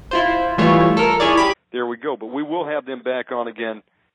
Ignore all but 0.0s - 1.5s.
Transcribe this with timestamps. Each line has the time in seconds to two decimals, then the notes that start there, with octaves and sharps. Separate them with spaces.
0.11 E4 F4 C5
0.58 E3 G3 A3 F4 C#5
0.97 A4 A#4
1.20 E4 G#4 C#5 D5
1.37 G4 B5